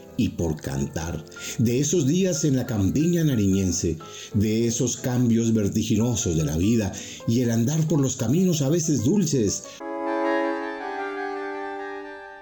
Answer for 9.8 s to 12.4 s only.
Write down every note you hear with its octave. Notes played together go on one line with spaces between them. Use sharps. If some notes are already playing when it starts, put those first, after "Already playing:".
Already playing: C#4 E4 G#4
G5 A5
G#5 A#5
G5 A5
G5 A5
D4 G4 F#5 G#5
F5 G5
F#5 G#5
G5 A5
G5 A5
G#5 A#5
G5 A5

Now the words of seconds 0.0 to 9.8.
y por cantar, de esos días en la campiña nariñense, de esos cambios vertiginosos de la vida y el andar por los caminos a veces dulces,